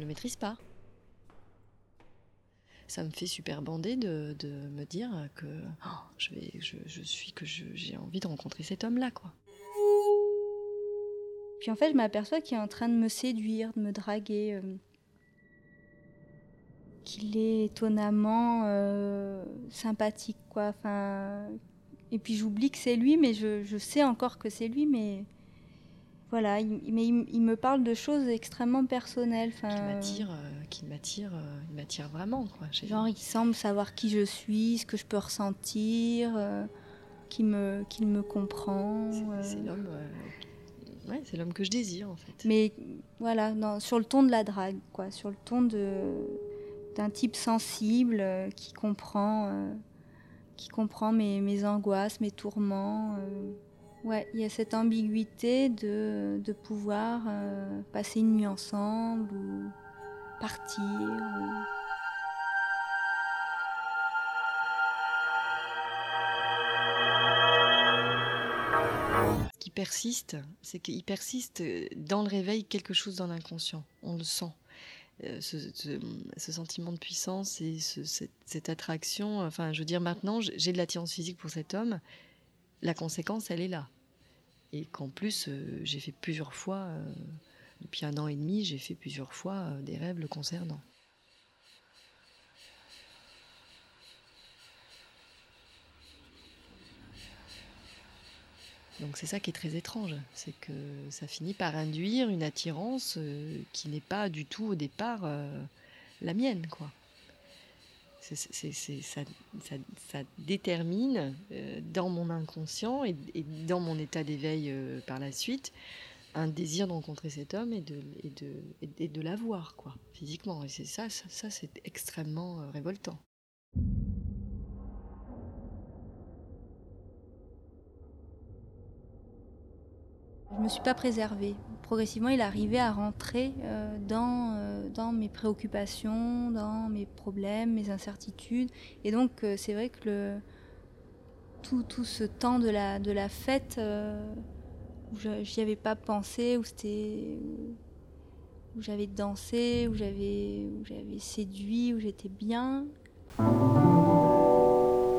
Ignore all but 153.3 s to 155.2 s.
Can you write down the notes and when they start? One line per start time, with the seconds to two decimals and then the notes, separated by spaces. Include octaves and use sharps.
153.39 A2
153.45 B2 D4
153.60 C3 D4
153.75 D3 D4
153.83 F3
153.91 E3 D4
154.06 E3 G3
154.21 B2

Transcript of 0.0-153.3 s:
maîtrise pas. Ça me fait super bander de, me dire que oh, je, vais, je, suis que j'ai envie de rencontrer cet homme-là, quoi. Puis en fait, je m'aperçois qu'il est en train de me séduire, de me draguer. Euh, qu'il est étonnamment euh, sympathique, quoi. Enfin, et puis j'oublie que c'est lui, mais je, je, sais encore que c'est lui, mais voilà, il, mais il, me parle de choses extrêmement personnelles. Qui m'attire, euh, qui m'attire, euh, il m'attire vraiment. Quoi. Genre, il semble savoir qui je suis, ce que je peux ressentir, euh, qu'il me, qu'il me comprend. C'est l'homme. Ouais, c'est l'homme que je désire en fait. Mais voilà, sur le ton de la drague, quoi, sur le ton de d'un type sensible qui comprend, qui comprend mes, mes angoisses, mes tourments. Ouais, il y a cette ambiguïté de, de pouvoir euh, passer une nuit ensemble ou partir. Ce qui persiste, c'est qu'il persiste dans le réveil quelque chose dans l'inconscient. On le sent. Euh, ce, ce, sentiment de puissance et ce, cette, cette, attraction. Enfin, je veux dire, maintenant, j'ai de l'attirance physique pour cet homme la conséquence, elle est là. Et qu'en plus, euh, j'ai fait plusieurs fois, euh, depuis un an et demi, j'ai fait plusieurs fois euh, des rêves le concernant. Donc c'est ça qui est très étrange, c'est que ça finit par induire une attirance qui n'est pas du tout au départ la mienne, quoi ça, détermine euh, dans mon inconscient et, dans mon état d'éveil euh, par la suite un désir de rencontrer cet homme et de, l'avoir, quoi, physiquement. Et c'est ça, ça, c'est extrêmement euh, révoltant. Je me suis pas préservée. Progressivement, il arrivait à rentrer euh, dans, euh, dans mes préoccupations, dans mes problèmes, mes incertitudes. Et donc, euh, c'est vrai que tout, tout, ce temps de la, de la fête, où j'y avais pas pensé, où c'était j'avais dansé, où j'avais séduit, où j'étais bien,